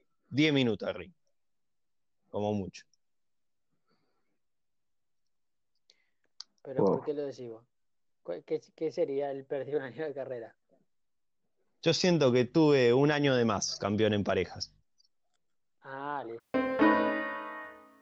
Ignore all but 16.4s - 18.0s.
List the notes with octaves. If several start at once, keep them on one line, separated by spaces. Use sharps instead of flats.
C4
A3 C#4 D#4 B4